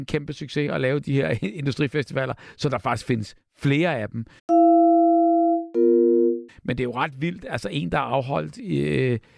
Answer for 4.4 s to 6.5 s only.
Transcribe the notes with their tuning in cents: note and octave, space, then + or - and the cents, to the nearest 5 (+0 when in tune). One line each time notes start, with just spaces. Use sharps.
E4 +5 F5 -30
B3 +0 F4 +0 A#4 +0